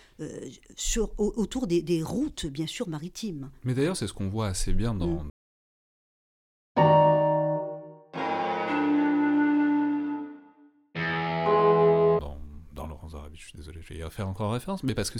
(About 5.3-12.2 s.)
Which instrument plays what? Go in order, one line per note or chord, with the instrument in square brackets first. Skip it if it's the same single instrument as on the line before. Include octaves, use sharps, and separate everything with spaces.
[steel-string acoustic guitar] D#3 F#4 D5 A#5
[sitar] F2 G#2 A#4
[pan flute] D4
[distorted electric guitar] E2
[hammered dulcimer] G#3